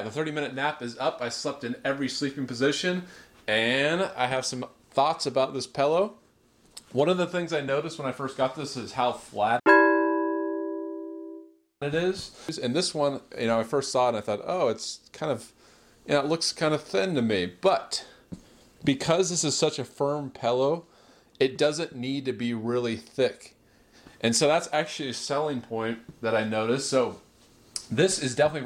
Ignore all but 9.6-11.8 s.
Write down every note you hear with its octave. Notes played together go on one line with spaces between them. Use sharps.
E4 G4 D5 B5 G#6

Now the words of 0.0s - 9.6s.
the 30 minute nap is up. I slept in every sleeping position, and I have some thoughts about this pillow. One of the things I noticed when I first got this is how flat